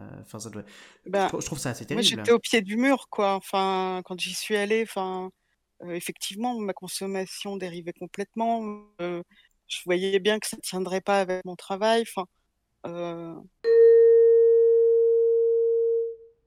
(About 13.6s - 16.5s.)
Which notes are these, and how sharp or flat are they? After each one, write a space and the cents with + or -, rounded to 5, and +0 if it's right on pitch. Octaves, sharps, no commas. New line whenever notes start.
A#4 -25